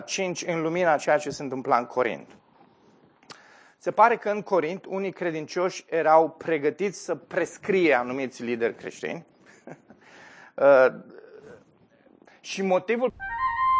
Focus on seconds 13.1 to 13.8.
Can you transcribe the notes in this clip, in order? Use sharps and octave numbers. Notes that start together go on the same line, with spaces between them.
G5
A#5
C6
A#5
C6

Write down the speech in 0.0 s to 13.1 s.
5 în lumina ceea ce se întâmpla în Corint? Se pare că în Corint unii credincioși erau pregătiți să prescrie anumiți lideri creștini uh, și motivul